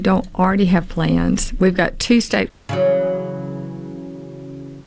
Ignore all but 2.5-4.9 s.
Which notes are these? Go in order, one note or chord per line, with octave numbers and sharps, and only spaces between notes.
C#3 E3 F#3